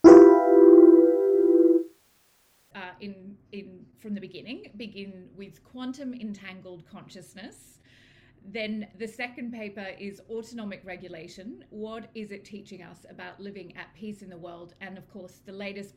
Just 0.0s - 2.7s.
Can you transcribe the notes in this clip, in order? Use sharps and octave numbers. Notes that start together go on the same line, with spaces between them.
E4 F4 G4 B4